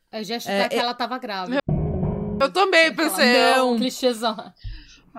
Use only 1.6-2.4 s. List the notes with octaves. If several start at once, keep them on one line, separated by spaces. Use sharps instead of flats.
D#3 F#3
D#2 C#3
G#3
F#3
G#1 F3 G#3